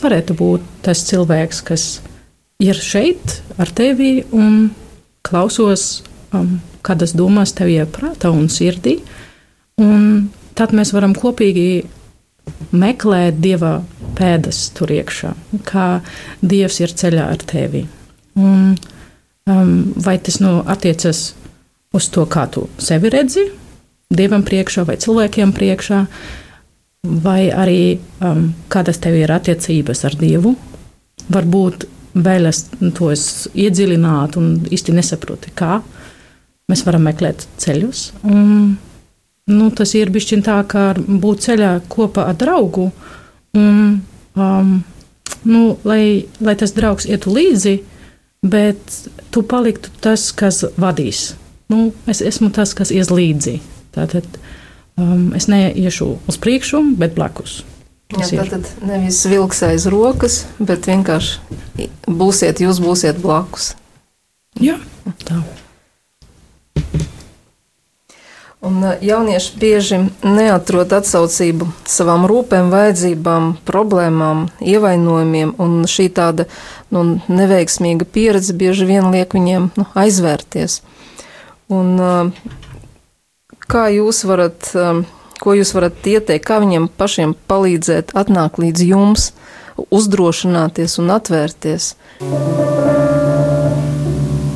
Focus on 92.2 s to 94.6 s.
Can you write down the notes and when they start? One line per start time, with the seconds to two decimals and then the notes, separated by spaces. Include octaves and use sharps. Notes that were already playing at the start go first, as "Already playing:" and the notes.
Already playing: C#3 F#4
92.32 D4
92.45 E3
92.59 D4
92.78 C#4
92.85 D2 D4
93.25 D2
93.39 D4
93.65 B2 D4
94.05 C#2 F#4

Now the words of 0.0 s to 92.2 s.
varētu būt tas cilvēks, kas ir šeit ar tevi un klausos, um, kādas domas tev ir prātā un sirdī, un tad mēs varam kopīgi meklēt dieva pēdas tur iekšā, kā dievs ir ceļā ar tevi. Un, um, vai tas nu, attiecas uz to, kā tu sevi redzi, dievam priekšā vai cilvēkiem priekšā, vai arī um, kādas tev ir attiecības ar dievu. Varbūt vēl es to es iedziļināt un īsti nesaprotu, kā mēs varam meklēt ceļus. Un, nu, tas ir bijis tā, kā būt ceļā kopā ar draugu. Un, um, nu, lai, lai tas draugs ietu līdzi, bet tu paliktu tas, kas vadīs. Nu, es esmu tas, kas ies līdzi. Tātad um, es neiešu uz priekšu, bet blakus. Jā, Tas ir. tā tad nevis vilks aiz rokas, bet vienkārši būsiet, jūs būsiet blakus. Jā, tā. Un uh, jaunieši bieži neatrod atsaucību savām rūpēm, vajadzībām, problēmām, ievainojumiem, un šī tāda nu, neveiksmīga pieredze bieži vien liek viņiem nu, aizvērties. Un, uh, kā jūs varat um, ko jūs varat ieteikt, kā viņiem pašiem palīdzēt atnākt līdz jums, uzdrošināties un atvērties?